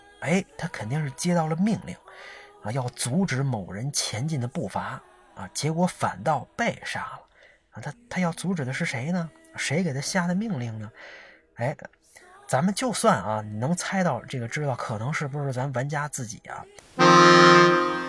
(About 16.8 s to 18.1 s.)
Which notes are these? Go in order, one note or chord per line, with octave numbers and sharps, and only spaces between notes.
D#3 F3 C4